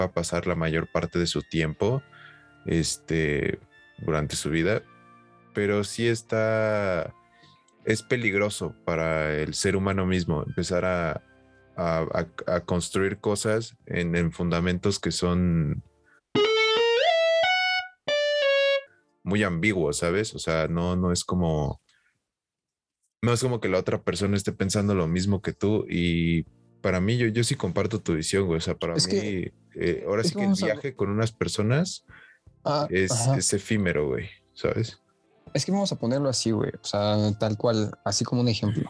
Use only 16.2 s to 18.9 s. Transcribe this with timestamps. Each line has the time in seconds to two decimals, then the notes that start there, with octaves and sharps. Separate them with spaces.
16.36 G#4
16.44 A4
16.77 A#4
17.05 F5
17.10 E5
17.43 F#5
18.08 D5
18.42 C#5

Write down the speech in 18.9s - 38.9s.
muy ambiguos, ¿sabes? O sea, no, no es como, no es como que la otra persona esté pensando lo mismo que tú y para mí, yo, yo sí comparto tu visión, güey. O sea, para mí, eh, ahora sí que el viaje con unas personas ah, es, efímero, güey, ¿sabes? Es que vamos a ponerlo así, güey. O sea, tal cual, así como un ejemplo.